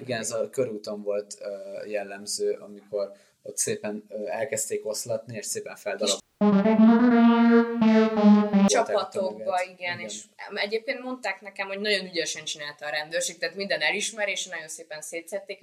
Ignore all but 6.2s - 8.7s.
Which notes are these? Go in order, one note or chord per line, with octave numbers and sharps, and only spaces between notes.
G#3
G3
A3
A3
A#3
B3
A#3
A3
G#3
G3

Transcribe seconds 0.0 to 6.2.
Igen, ez a körúton volt uh, jellemző, amikor ott szépen elkezdték oszlatni, és szépen feldarabolták.